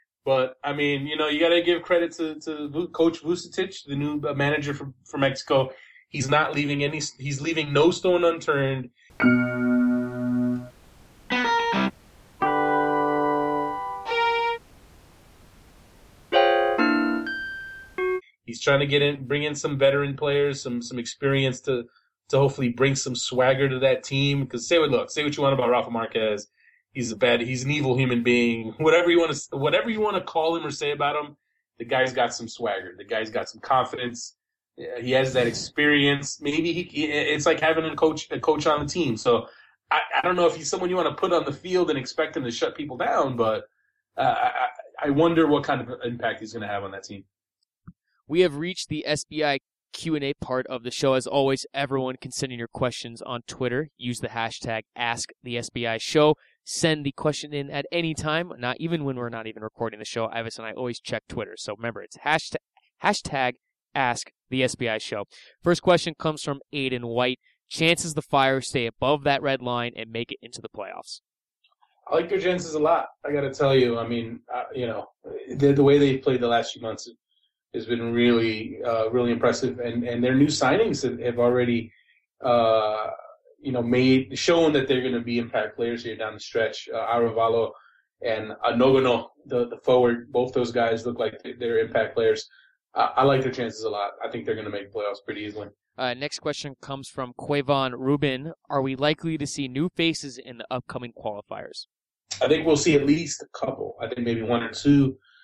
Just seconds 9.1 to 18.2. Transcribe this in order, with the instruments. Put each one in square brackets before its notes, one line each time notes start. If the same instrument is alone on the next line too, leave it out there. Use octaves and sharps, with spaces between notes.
[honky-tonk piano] B2 F6 C#7
[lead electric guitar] B3
A#4
A#4
C3 G3
[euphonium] D3 [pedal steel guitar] G4 B4 [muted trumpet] B5
[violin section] A#4
[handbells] F4 G#4 C5 C#5 F5 G5
A#3 D4 E4 B4 F6
G6
F#4